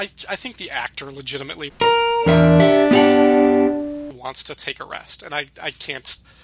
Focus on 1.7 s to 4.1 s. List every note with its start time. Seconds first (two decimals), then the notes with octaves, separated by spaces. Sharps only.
1.81 A#4
2.26 E2 D4 A#4 E5
2.60 G4 E5
2.91 B3 G4 F#5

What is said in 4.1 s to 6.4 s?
wants to take a rest, and I I can't